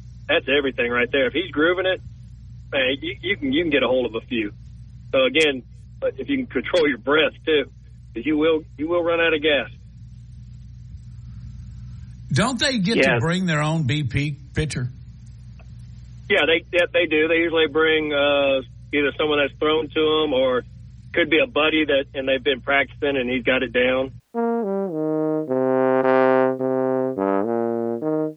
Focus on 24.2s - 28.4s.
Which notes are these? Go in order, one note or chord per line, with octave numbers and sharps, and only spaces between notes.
A#3
G3
D#3
C3
C3
C3
G2
A#2
D#3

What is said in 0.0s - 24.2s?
that's everything right there. If he's grooving it, man, you, you can you can get a hold of a few. So again, but if you can control your breath too, because you will you will run out of gas. Don't they get Yeah. to bring their own BP pitcher? Yeah, they yeah, they do. They usually bring uh, either someone that's thrown to them or could be a buddy that and they've been practicing and he's got it down.